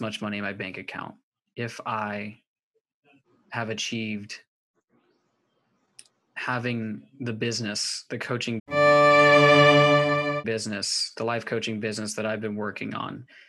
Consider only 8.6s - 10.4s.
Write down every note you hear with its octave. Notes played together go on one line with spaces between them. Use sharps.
D3 D5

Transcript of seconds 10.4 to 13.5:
business, the life coaching business that I've been working on,